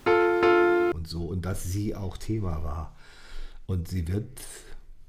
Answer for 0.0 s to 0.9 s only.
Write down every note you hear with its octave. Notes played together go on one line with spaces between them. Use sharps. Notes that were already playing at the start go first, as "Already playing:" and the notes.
F4 A4
F4 A4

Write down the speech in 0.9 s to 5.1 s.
und so. Und dass sie auch Thema war. Und sie wird,